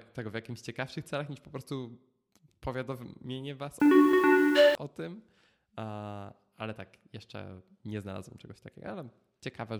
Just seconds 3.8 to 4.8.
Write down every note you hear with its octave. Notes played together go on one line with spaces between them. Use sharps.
D4
F#4
F#4
D4
D5